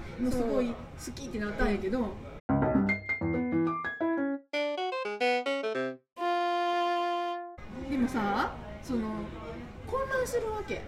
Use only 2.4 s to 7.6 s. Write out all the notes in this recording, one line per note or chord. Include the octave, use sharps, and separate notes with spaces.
C#2
B1
G2
C7
C7
E2
B3
E3
D6
G#6
E4
C#4
D4
F#4
C5
G#3
B3
C#4
A3
C3
F4